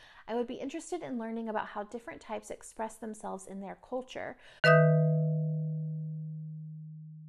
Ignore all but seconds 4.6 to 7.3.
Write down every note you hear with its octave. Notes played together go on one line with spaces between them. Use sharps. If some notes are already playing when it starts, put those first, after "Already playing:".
D#3 B4 E5 D#6 G6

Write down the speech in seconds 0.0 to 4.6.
I would be interested in learning about how different types express themselves in their culture.